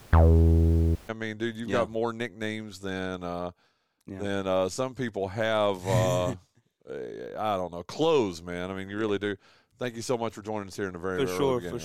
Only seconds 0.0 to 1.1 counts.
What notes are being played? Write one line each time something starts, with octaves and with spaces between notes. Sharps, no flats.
E2